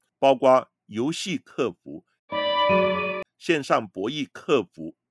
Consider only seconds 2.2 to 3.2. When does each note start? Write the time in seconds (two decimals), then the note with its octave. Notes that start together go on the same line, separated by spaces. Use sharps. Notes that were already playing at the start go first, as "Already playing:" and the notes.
2.32 D#4 D5 B5
2.69 F#3 G#3 D#7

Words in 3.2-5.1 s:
线上博弈客服，